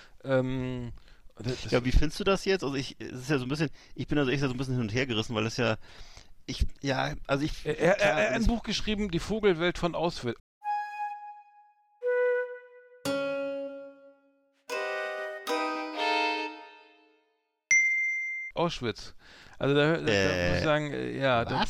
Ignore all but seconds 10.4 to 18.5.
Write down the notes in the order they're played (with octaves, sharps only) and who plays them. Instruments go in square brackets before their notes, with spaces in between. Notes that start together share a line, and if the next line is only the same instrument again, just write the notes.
[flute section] G#5
[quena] B4
[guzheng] C#4
[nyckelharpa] G4 F#5 [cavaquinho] B4 C5 [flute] D#5
[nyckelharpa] D#4 E5 [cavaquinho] B4 D#6 [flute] G5
[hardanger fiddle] D#4 A4 [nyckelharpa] G#4 [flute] F5
[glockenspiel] C7